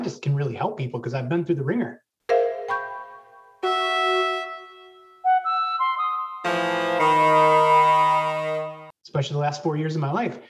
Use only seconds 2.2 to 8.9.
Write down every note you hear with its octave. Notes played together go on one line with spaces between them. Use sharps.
G#4 A#4 C5 E5 F5
G5 B5 C#6 G6
F#4 E5
F#5
E6
C6
D#6
A2 E3 F3
D#3 B5